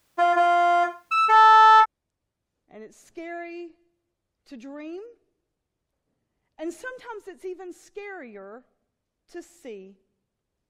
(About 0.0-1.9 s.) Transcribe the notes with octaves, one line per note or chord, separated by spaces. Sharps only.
F4
F4
E6
A4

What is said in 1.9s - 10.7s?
and it's scary to dream, and sometimes it's even scarier to see.